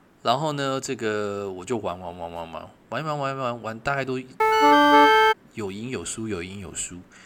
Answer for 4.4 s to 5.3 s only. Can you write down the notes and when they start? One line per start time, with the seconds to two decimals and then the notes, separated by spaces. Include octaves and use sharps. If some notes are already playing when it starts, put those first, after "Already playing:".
Already playing: A4
4.52 F#6
4.62 D4
4.72 G6
4.92 A4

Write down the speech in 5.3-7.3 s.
有赢有输，有赢有输，